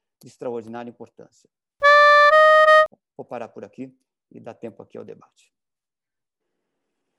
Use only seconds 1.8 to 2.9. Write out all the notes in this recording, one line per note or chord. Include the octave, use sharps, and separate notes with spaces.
D5
D#5
D#5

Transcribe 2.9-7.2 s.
Vou parar por aqui e dar tempo aqui ao debate.